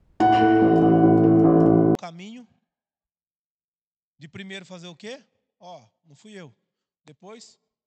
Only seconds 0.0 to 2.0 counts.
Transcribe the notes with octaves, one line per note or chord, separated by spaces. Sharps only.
A2 F#5
A3
A1
A1
A2
A3
A1
A1